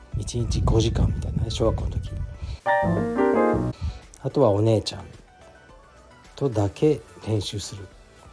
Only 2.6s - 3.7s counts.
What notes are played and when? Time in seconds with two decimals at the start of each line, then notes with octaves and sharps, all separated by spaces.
2.66 D5 G5 A#5 A6 A#6
2.82 G#1 E3 F3
2.97 A#3
3.15 C4 D4 G4 A#4
3.33 A#3 D#4 F4 G#4 A4 C5
3.53 B1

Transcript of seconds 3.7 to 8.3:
あとはお姉ちゃんとだけ練習する。